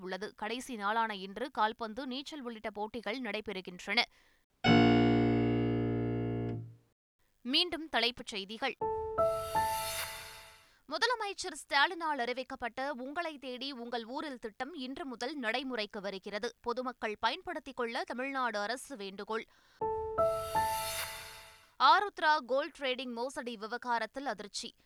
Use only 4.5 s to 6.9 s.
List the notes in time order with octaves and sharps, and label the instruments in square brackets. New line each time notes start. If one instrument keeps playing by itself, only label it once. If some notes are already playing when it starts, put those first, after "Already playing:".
[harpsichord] A#1 F#5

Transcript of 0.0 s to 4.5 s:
உள்ளது. கடைசி நாளான இன்று கால்பந்து நீச்சல் உள்ளிட்ட போட்டிகள் நடைபெறுகின்றன.